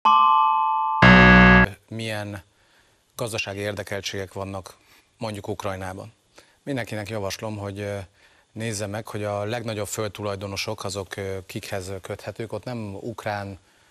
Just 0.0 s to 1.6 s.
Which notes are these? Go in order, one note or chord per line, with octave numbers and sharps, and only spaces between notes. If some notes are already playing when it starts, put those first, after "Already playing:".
A5 C6 D6
B1 G#6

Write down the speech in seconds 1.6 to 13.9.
milyen gazdasági érdekeltségek vannak mondjuk Ukrajnában. Mindenkinek javaslom, hogy nézze meg, hogy a legnagyobb földtulajdonosok azok kikhez köthetők. Ott nem ukrán